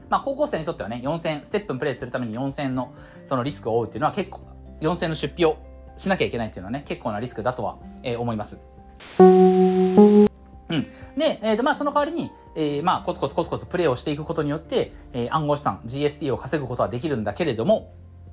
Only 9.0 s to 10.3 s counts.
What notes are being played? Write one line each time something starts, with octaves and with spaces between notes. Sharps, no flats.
F#3 F#4
G#3 G#4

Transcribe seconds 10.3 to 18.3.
うん。で、えっ、ー、と、まあ、その代わりに、えー、まあ、コツコツコツコツプレイをしていくことによって、えー、暗号資産、GST を稼ぐことはできるんだけれども、